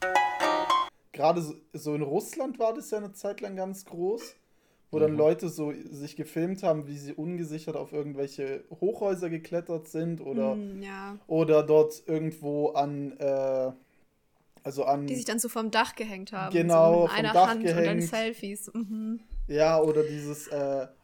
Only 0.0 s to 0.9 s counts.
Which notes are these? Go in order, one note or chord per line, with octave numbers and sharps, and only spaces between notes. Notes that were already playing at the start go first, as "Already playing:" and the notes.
F#3
G#5 B5
F3 F#3 D#4 G4
C6 C#6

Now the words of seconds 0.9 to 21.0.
gerade so, so, in Russland war das ja eine Zeit lang ganz groß, wo mhm. dann Leute so sich gefilmt haben, wie sie ungesichert auf irgendwelche Hochhäuser geklettert sind oder, mm, ja. oder dort irgendwo an äh, also an die sich dann so vom Dach gehängt haben, genau so mit einer Dach Hand gehängt. und dann Selfies. Mhm. Ja, oder dieses äh,